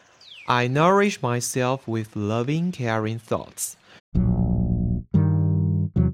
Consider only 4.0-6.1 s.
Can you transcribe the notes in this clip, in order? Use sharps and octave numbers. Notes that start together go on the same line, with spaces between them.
D1 A#1 F#3
G2 D#3 G3
E2 C3 F#3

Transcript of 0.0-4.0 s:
"I nourish myself with loving, caring thoughts"，